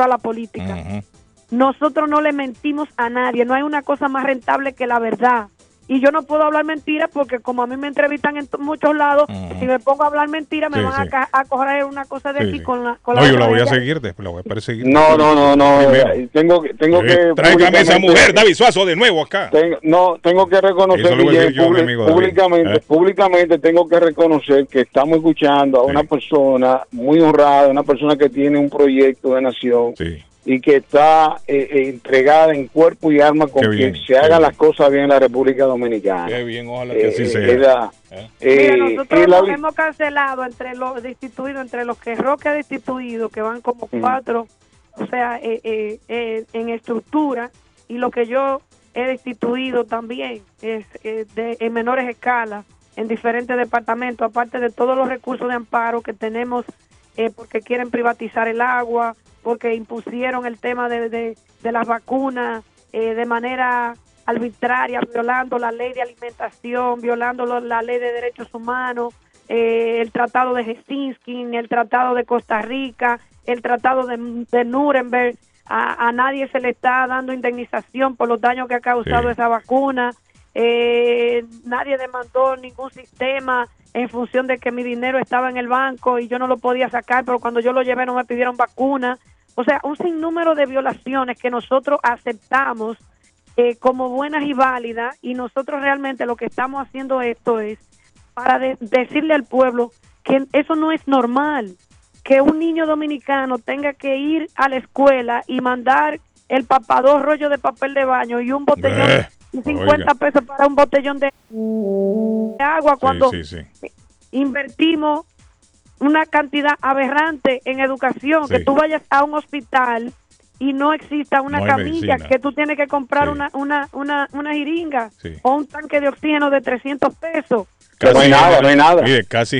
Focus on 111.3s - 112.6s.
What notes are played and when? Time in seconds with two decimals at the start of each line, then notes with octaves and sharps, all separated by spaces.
111.53 A3
111.83 G3
112.13 A3